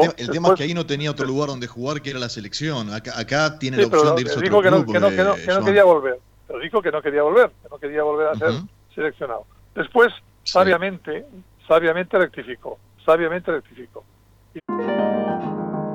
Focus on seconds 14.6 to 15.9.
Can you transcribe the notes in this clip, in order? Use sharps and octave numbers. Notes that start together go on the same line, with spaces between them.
G#2 F4
A#4
G3 A#3 D5
G#2 D#5
G3 A#3
F2 G5
D#3 G#3
F2
D#3 G#3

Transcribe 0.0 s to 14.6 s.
El, tema, es que ahí no tenía otro lugar donde jugar que era la selección. Acá, tiene la opción de irse a otro que, no, que, no, que, no, quería volver. Pero dijo que no quería volver, que no quería volver a ser seleccionado. Después, sabiamente, sabiamente rectificó, sabiamente rectificó. Y